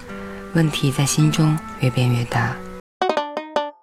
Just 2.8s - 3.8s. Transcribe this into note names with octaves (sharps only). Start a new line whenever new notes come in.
F#4
D#4
D4
D#4
D4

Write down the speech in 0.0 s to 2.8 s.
问题在心中越变越大，